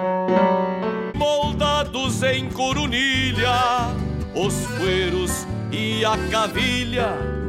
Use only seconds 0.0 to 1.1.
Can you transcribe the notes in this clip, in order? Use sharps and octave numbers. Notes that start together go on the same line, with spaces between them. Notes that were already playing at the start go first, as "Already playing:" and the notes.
Already playing: F#3
F#3
G3
A3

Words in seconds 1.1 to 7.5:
moldados em corunilha, os fueiros e a cavilha,